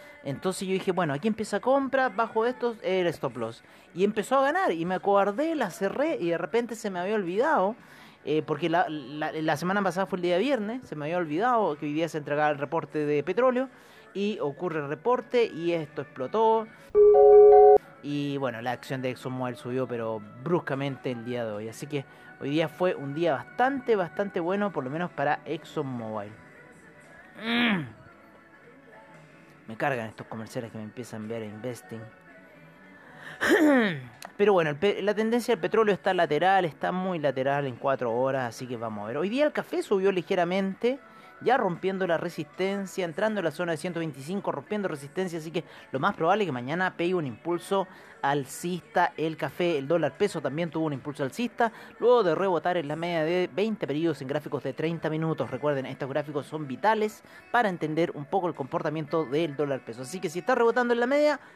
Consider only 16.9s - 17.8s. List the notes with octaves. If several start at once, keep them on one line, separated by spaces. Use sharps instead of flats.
G#4
C#5 F#5
G#4
C#5 F#5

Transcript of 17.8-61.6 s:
y bueno, la acción de ExxonMobil subió pero bruscamente el día de hoy. Así que hoy día fue un día bastante, bastante bueno, por lo menos para ExxonMobil. Mm. Me cargan estos comerciales que me empiezan a ver investing. Pero bueno, la tendencia del petróleo está lateral, está muy lateral en 4 horas, así que vamos a ver. Hoy día el café subió ligeramente ya rompiendo la resistencia, entrando en la zona de 125, rompiendo resistencia, así que lo más probable es que mañana pegue un impulso alcista el café, el dólar peso también tuvo un impulso alcista, luego de rebotar en la media de 20 periodos en gráficos de 30 minutos. Recuerden, estos gráficos son vitales para entender un poco el comportamiento del dólar peso. Así que si está rebotando en la media,